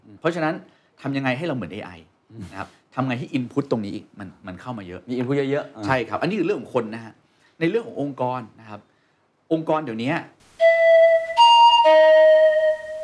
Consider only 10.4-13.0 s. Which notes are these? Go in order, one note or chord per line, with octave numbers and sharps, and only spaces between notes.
E5
A#5
D#5